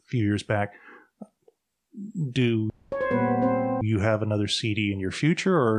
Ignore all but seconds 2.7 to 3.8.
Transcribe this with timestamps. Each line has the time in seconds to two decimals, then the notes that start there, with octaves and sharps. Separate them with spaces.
2.92 C#5
3.01 C5
3.11 A#2 G3 A#3 B3 B4
3.42 C4 C5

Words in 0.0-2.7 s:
few years back. Do